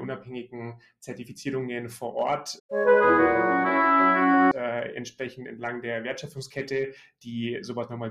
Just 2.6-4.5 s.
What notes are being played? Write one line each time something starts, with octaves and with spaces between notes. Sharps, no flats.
G#3 C#5
G#3 B4
E2 G#4
E4
A#2 F#4
F#3
C#4
C#4 E4
C#4
F#3
C#4 F#4
F#3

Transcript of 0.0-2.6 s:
unabhängigen Zertifizierungen vor Ort